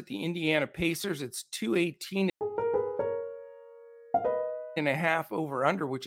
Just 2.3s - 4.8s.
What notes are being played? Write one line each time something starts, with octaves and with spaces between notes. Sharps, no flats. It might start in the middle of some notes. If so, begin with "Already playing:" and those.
G#4
A#4
G#4 B4
A#4 C#5
F5
B4 D#5